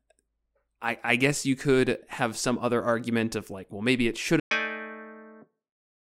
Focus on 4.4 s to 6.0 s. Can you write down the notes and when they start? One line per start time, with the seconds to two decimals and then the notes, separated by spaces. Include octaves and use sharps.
4.51 A3 D#4 D5 G#5